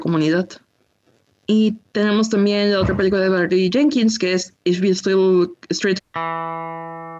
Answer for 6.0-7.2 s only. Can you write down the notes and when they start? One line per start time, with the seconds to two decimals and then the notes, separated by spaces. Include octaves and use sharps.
6.16 E3